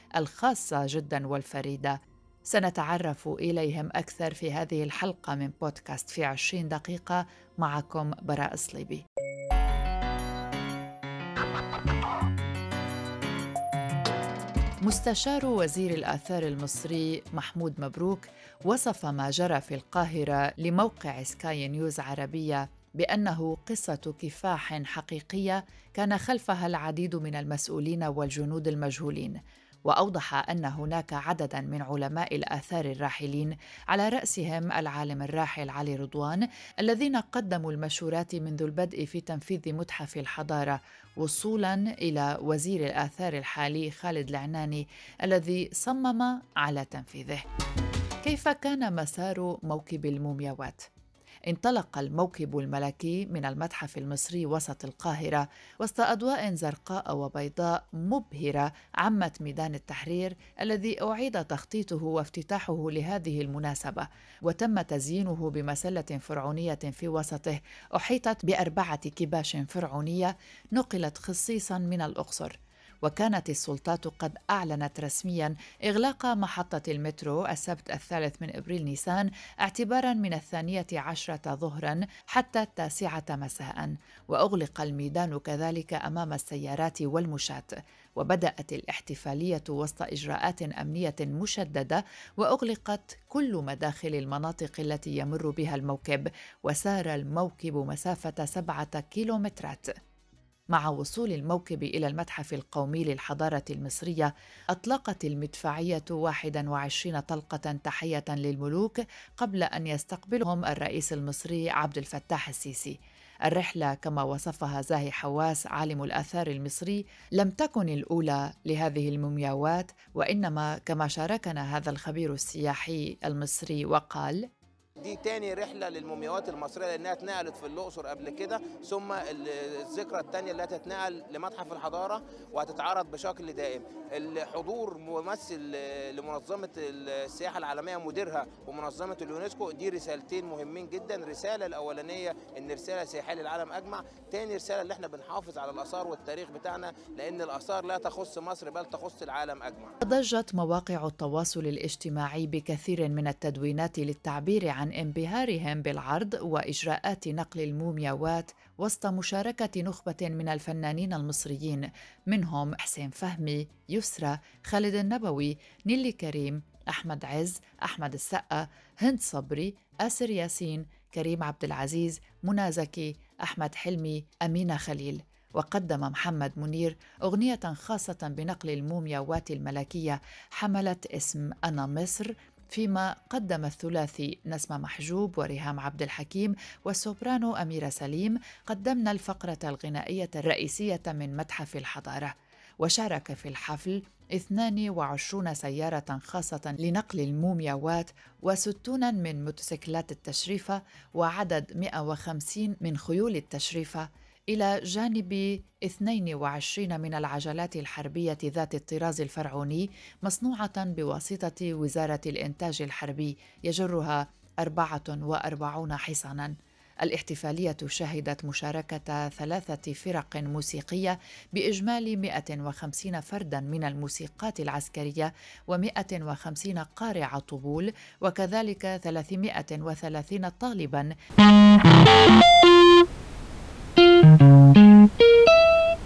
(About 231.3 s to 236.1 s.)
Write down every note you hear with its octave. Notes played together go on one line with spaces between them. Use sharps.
G#3
C2 E3
A4 G5
A3 F4
F5
F4
F4
D#3
C#3
G#3
A#4
E5